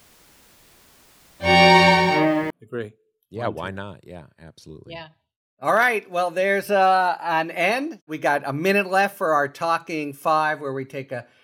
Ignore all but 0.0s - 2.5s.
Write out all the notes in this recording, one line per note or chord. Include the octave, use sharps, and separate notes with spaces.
F2 F#4 D5 G5 A#5 C#6
D#3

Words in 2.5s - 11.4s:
Agree. Yeah, One, why two. not? Yeah, absolutely. Yeah. All right. Well, there's uh, an end. We got a minute left for our talking five, where we take a